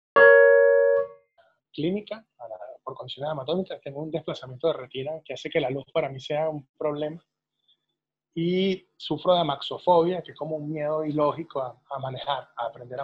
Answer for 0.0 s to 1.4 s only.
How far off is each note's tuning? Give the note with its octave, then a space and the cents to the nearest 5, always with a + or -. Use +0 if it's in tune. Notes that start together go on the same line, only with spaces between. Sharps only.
A#4 +0 C#5 +10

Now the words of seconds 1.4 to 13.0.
clínica por condiciones anatómicas, tengo un desplazamiento de retina que hace que la luz para mí sea un problema y sufro de amaxofobia, que es como un miedo ilógico a, manejar, a aprender a